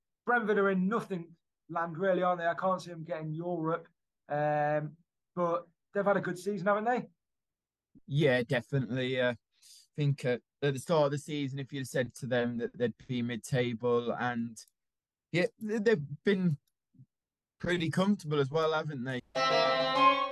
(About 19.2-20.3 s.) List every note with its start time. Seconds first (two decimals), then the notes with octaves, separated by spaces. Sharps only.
19.35 C4 E5
19.50 A#3
19.65 C4
19.80 C4
19.95 C#4 C6
20.10 C#6